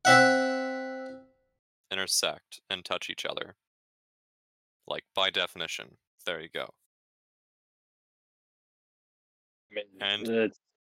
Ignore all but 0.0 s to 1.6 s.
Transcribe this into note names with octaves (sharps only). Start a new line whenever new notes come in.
C4 E5 F#5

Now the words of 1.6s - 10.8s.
intersect and touch each other. Like by definition, there you go. I mean, And it's